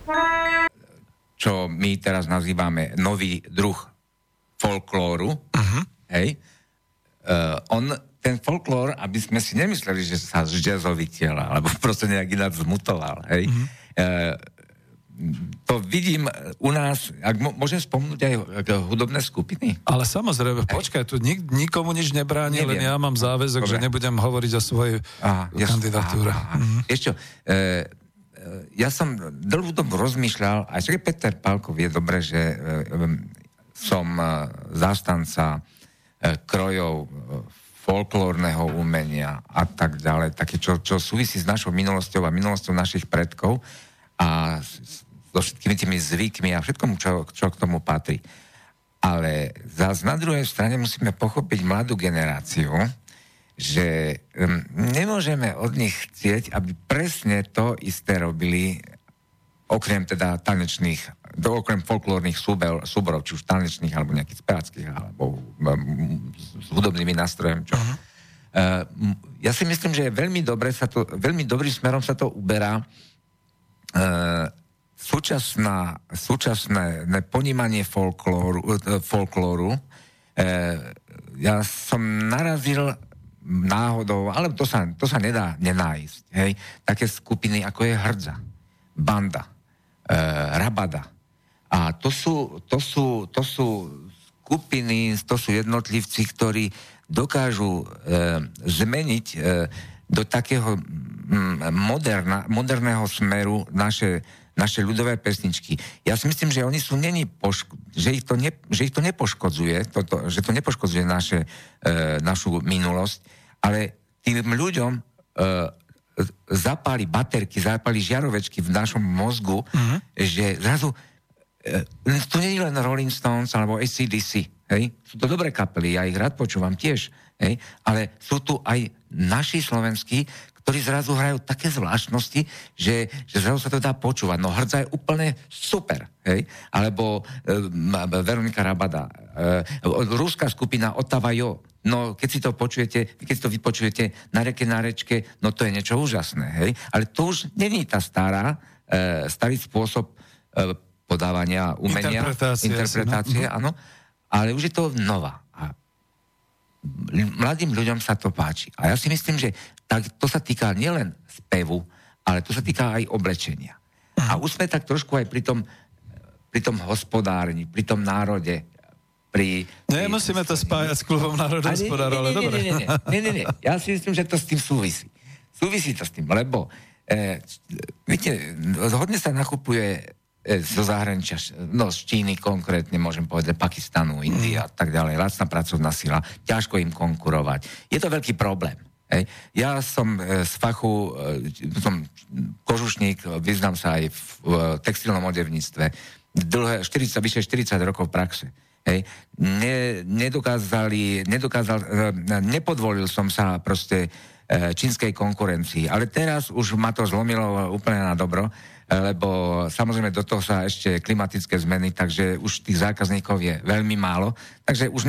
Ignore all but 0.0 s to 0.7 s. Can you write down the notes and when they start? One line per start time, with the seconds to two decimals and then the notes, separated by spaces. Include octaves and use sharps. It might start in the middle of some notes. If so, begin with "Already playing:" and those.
0.06 D#4
0.14 E4 G#6
0.45 B6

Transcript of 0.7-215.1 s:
čo my teraz nazývame nový druh folklóru, uh-huh. hej. E, on, ten folklór, aby sme si nemysleli, že sa zdezoviteľa, alebo proste nejak ináč zmutoval, hej. Uh-huh to vidím u nás, ak môžem spomnúť aj hudobné skupiny? Ale samozrejme, počkaj, tu nik, nikomu nič nebráni, Neviem. len ja mám záväzok, Dobre. že nebudem hovoriť o svojej aha, kandidatúre. Aha, aha. Mhm. Ešte, e, ja som dlhú dobu rozmýšľal, aj že Peter Pálkov je dobré, že e, som e, zástanca krojov folklórneho umenia a tak ďalej, také, čo, čo súvisí s našou minulosťou a minulosťou našich predkov a so všetkými tými zvykmi a všetkomu, čo, čo k tomu patrí. Ale zás na druhej strane musíme pochopiť mladú generáciu, že nemôžeme od nich chcieť, aby presne to isté robili, okrem teda tanečných, do, okrem folklórnych súbor, súborov, či už tanečných, alebo nejakých spevackých, alebo um, s hudobnými nástrojmi, čo. Uh-huh. Uh, ja si myslím, že je veľmi dobre sa to, veľmi dobrým smerom sa to uberá E, súčasná, súčasné ponímanie folklóru, e, folklóru e, ja som narazil náhodou, ale to sa, to sa nedá nenájsť, hej, také skupiny ako je Hrdza, Banda, e, Rabada. A to sú, to, sú, to sú skupiny, to sú jednotlivci, ktorí dokážu e, zmeniť e, do takého mm, moderna, moderného smeru naše, naše ľudové pesničky. Ja si myslím, že oni sú není poško- že, ich to ne, že ich to nepoškodzuje, toto, že to nepoškodzuje naše, e, našu minulosť, ale tým ľuďom e, zapali baterky, zapali žiarovečky v našom mozgu, uh-huh. že zrazu e, to nie je len Rolling Stones alebo ACDC, hej? sú to dobré kapely, ja ich rád počúvam tiež, hej? ale sú tu aj naši slovenskí, ktorí zrazu hrajú také zvláštnosti, že, že zrazu sa to dá počúvať. No hrdza je úplne super, hej? Alebo e, Veronika Rabada, e, ruská skupina Otava Jo, no keď si to počujete, keď si to vypočujete na reke, na rečke, no to je niečo úžasné, hej? Ale to už není tá stará, e, starý spôsob e, podávania umenia, interpretácie, interpretácie no. áno, ale už je to nová mladým ľuďom sa to páči. A ja si myslím, že tak, to sa týka nielen spevu, ale to sa týka aj oblečenia. A už sme tak trošku aj pri tom, pri tom hospodárni, pri tom národe, pri... Nemusíme to spájať s klubom národohospodárov, ale dobre. Nie, nie, nie, nie. Ja si myslím, že to s tým súvisí. súvisí to s tým, lebo e, viete, hodne sa nakupuje e, zo zahraničia, no z Číny konkrétne, môžem povedať, Pakistanu, India a tak ďalej, lacná pracovná sila, ťažko im konkurovať. Je to veľký problém. Hej. Ja som e, z fachu, e, som kožušník, vyznám sa aj v, textilnom odevníctve, dlhé, 40, vyše 40 rokov praxe. Hej. Ne, nedokázali, nedokázal, e, nepodvolil som sa proste čínskej konkurencii. Ale teraz už ma to zlomilo úplne na dobro, lebo samozrejme do toho sa ešte klimatické zmeny, takže už tých zákazníkov je veľmi málo, takže už